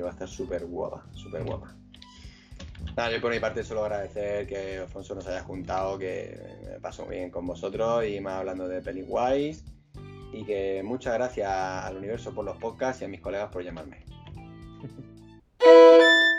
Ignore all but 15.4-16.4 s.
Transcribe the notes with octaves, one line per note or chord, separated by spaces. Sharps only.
E4 B4
A6